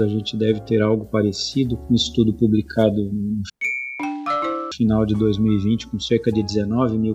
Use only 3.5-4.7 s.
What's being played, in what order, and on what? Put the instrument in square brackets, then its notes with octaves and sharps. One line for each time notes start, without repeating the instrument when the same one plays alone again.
[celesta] C#7 D7
[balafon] D4 G5
[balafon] D5 F5 [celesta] D6 E6
[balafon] E4 C5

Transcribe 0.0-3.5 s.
a gente deve ter algo parecido. Um estudo publicado no